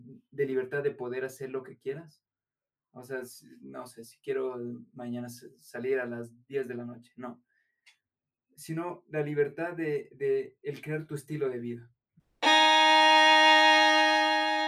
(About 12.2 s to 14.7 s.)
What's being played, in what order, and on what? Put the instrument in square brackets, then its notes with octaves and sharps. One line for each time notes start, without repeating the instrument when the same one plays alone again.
[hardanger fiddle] D#4 G#5